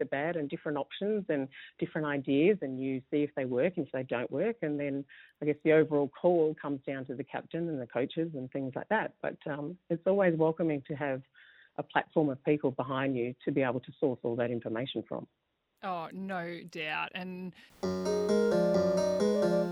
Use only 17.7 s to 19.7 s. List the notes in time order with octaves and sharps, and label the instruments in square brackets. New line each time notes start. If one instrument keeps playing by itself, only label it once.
[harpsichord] F#2
[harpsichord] D#4 [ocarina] G#4
[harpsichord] G#3 [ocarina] A#4
[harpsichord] F3 [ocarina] D5
[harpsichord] F#2
D#4
[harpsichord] G#3 [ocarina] B4
[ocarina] D5
[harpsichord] F3
[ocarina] D5